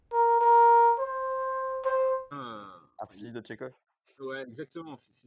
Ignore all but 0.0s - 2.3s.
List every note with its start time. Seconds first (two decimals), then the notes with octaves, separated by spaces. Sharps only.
0.12 A#4
0.41 A#4
0.99 C5
1.85 C5